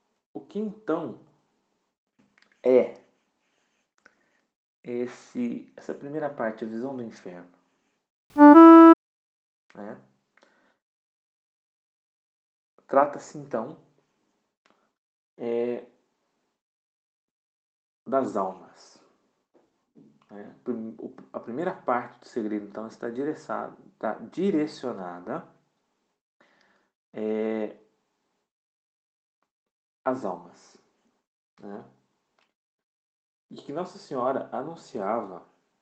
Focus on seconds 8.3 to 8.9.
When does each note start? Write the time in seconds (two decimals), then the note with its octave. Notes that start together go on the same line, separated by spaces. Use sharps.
8.38 D4
8.54 E4